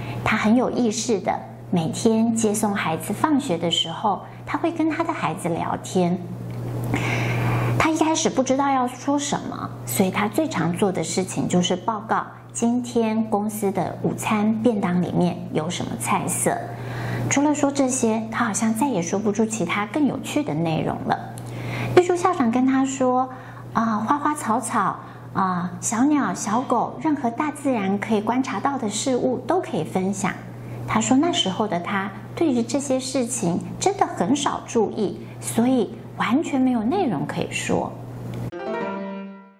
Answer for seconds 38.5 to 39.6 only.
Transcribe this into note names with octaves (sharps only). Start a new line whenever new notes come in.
F3
G4
A3
A#4
G3